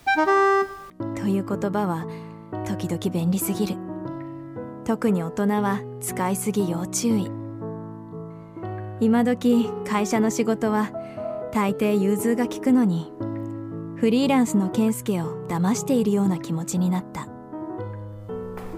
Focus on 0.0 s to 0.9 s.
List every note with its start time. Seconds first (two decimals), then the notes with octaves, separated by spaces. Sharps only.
0.07 G5
0.17 D#4
0.27 G4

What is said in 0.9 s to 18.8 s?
という言葉は時々便利すぎる。特に大人は使いすぎ要注意。今時会社の仕事は大抵融通が利くのにフリーランスの健介を騙しているような気持ちになった。